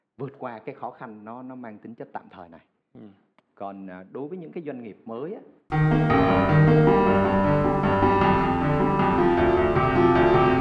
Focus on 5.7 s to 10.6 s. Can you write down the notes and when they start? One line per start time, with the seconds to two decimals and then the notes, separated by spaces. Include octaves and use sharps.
5.72 D#3
5.91 A#3
6.10 A1
6.28 G2
6.49 D#3
6.67 A#3
6.87 G3
7.07 G2
7.25 G2
7.44 D3
7.64 G3
7.83 G2
8.02 G3
8.21 F2
8.41 F2
8.61 D3
8.80 G3
8.99 F2
9.18 F3
9.37 D2
9.57 D2
9.75 C3
9.95 F3
10.15 D2
10.34 C3